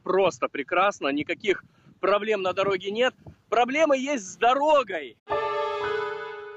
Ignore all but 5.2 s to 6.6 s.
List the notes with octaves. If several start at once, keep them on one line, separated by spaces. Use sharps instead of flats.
G#4 A4 D5 A5
B5 F#6